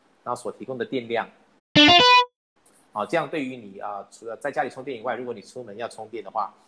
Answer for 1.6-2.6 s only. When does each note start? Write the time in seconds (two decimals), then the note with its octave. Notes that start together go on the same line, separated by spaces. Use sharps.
1.76 D4
1.88 F4
2.00 B4